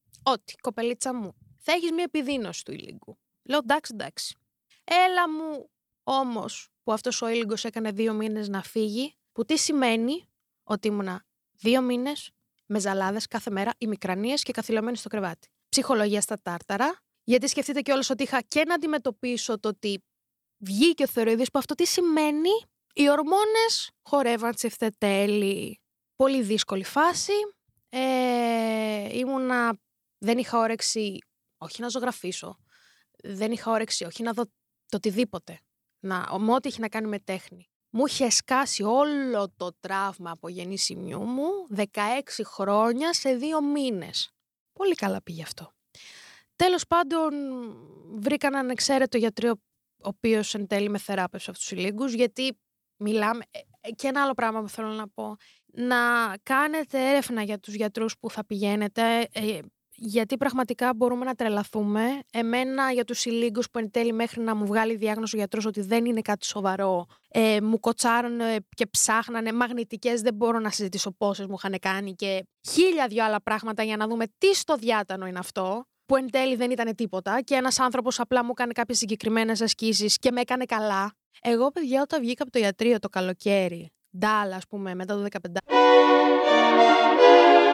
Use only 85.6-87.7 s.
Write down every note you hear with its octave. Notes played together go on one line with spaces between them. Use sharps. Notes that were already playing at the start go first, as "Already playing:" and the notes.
D4 F#4 B4
A#3 D#4 F#4 D5
F5
D4 F4 G#4 B4